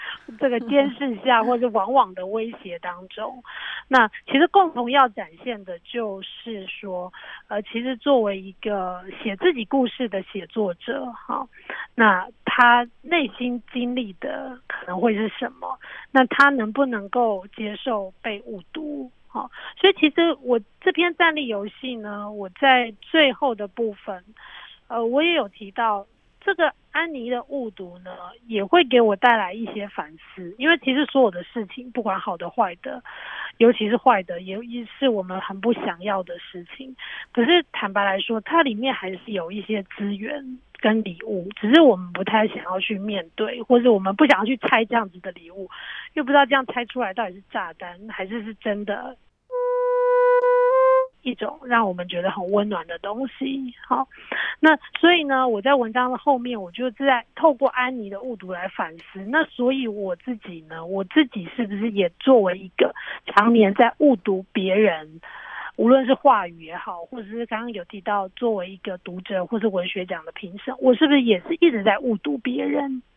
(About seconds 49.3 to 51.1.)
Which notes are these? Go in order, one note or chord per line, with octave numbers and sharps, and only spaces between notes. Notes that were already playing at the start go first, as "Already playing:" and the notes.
B4
B4
C5